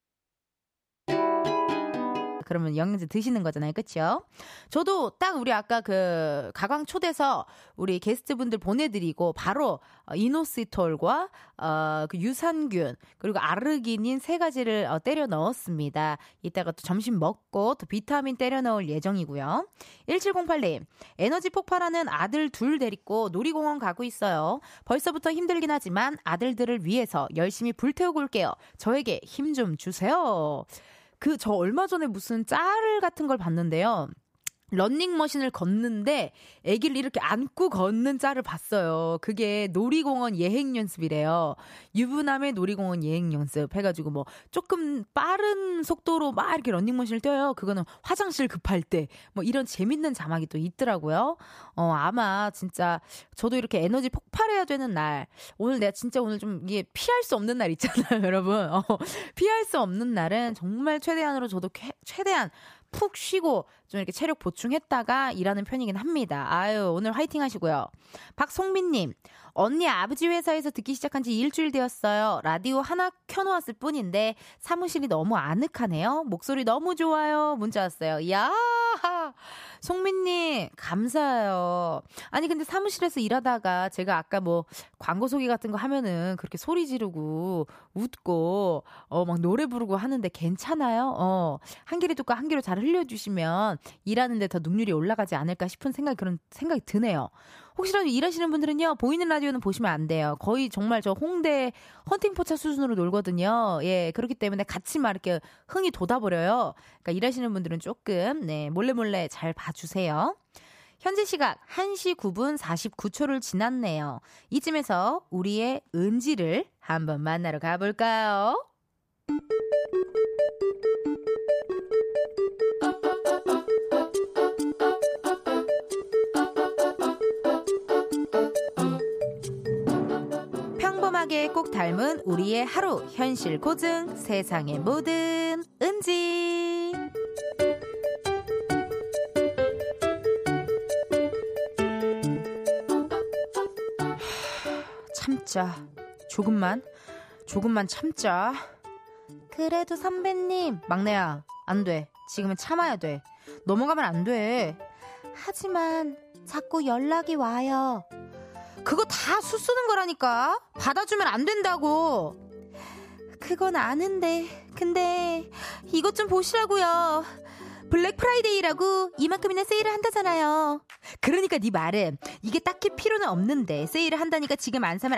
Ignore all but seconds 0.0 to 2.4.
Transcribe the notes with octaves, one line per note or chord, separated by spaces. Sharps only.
G3 E4 F#4 D5
G3 G#4 B5
G3 D4 D#4 G#5
B3
G#4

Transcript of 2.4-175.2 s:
그러면 영양제 드시는 거잖아요. 그쵸? 저도 딱 우리 아까 그 가광 초대서 우리 게스트분들 보내드리고 바로 이노시톨과 어, 그 유산균, 그리고 아르기닌 세 가지를 어, 때려 넣었습니다. 이따가 또 점심 먹고 또 비타민 때려 넣을 예정이고요. 1708님, 에너지 폭발하는 아들 둘 데리고 놀이공원 가고 있어요. 벌써부터 힘들긴 하지만 아들들을 위해서 열심히 불태우고 올게요. 저에게 힘좀 주세요. 그, 저 얼마 전에 무슨 짤 같은 걸 봤는데요. 런닝머신을 걷는데 아기를 이렇게 안고 걷는 짤을 봤어요. 그게 놀이공원 예행 연습이래요. 유부남의 놀이공원 예행 연습 해가지고 뭐 조금 빠른 속도로 막 이렇게 런닝머신을 뛰어요. 그거는 화장실 급할 때뭐 이런 재밌는 자막이 또 있더라고요. 어 아마 진짜 저도 이렇게 에너지 폭발해야 되는 날 오늘 내가 진짜 오늘 좀 이게 피할 수 없는 날 있잖아요, 여러분. 어 피할 수 없는 날은 정말 최대한으로 저도 최대한 푹 쉬고 좀 이렇게 체력 보충했다가 일하는 편이긴 합니다. 아유, 오늘 화이팅 하시고요. 박송민님, 언니 아버지 회사에서 듣기 시작한 지 일주일 되었어요. 라디오 하나 켜놓았을 뿐인데 사무실이 너무 아늑하네요. 목소리 너무 좋아요. 문자 왔어요. 이야! 송민님, 감사해요. 아니, 근데 사무실에서 일하다가 제가 아까 뭐 광고 소개 같은 거 하면은 그렇게 소리 지르고 웃고, 어, 막 노래 부르고 하는데 괜찮아요? 어, 한 길이 뚜까 한 길로 잘 흘려주시면 일하는데 더 능률이 올라가지 않을까 싶은 생각이 그런 생각이 드네요. 혹시라도 일하시는 분들은요, 보이는 라디오는 보시면 안 돼요. 거의 정말 저 홍대 헌팅포차 수준으로 놀거든요. 예, 그렇기 때문에 같이 막 이렇게 흥이 돋아버려요. 그러니까 일하시는 분들은 조금, 네, 몰래 몰래 잘 봐주세요. 현재 시각 1시 9분 49초를 지났네요. 이쯤에서 우리의 은지를 한번 만나러 가볼까요? 평범하게 꼭 닮은 우리의 하루 현실 고증 세상의 모든 은지. 참자. 조금만 조금만 참자 그래도 선배님 막내야 안돼 지금은 참아야 돼 넘어가면 안돼 하지만 자꾸 연락이 와요 그거 다수 쓰는 거라니까. 받아주면 안 된다고. 그건 아는데. 근데 이것 좀 보시라고요. 블랙 프라이데이라고 이만큼이나 세일을 한다잖아요. 그러니까 네 말은 이게 딱히 필요는 없는데 세일을 한다니까 지금 안 사면